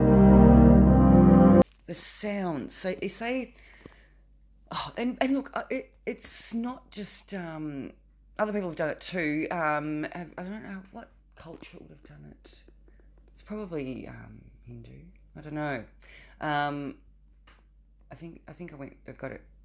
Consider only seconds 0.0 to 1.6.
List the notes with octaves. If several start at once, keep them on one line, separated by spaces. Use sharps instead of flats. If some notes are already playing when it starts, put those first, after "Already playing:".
Already playing: C2 C3 D#3 G3 A#3
G2 F3 C4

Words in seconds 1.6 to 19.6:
the sound. So you say, oh, and and look, it it's not just um, other people have done it too. Um, I don't know what culture would have done it. It's probably um, Hindu. I don't know. Um, I think I think I went I got it